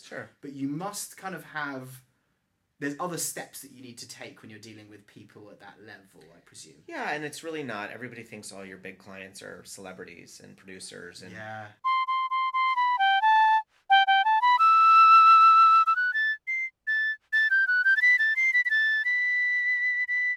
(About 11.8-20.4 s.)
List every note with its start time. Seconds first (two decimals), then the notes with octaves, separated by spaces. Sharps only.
11.85 C6
12.07 C6
12.30 C6
12.53 C6
12.76 B5
12.99 G5
13.21 A5
13.90 G5
14.07 G5
14.25 A5
14.41 B5
14.59 E6
15.86 E6
15.96 F#6
16.13 A6
16.47 C7
16.87 A6
17.33 A6
17.50 G6
17.67 F#6
17.85 G6
17.96 A6
18.02 B6
18.19 A6
18.36 C7
18.53 B6
18.65 B6
18.70 A6
19.05 B6
20.08 B6